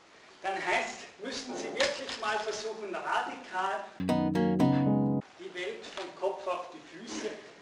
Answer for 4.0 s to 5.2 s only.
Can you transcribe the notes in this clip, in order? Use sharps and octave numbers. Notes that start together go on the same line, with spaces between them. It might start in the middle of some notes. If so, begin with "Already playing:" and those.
Already playing: F#2
D#3 B3 D#4
F#3 A#3 C#4
C#3 B3 D#4
G#3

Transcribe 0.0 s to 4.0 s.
dann heißt, müssten Sie wirklich mal versuchen, radikal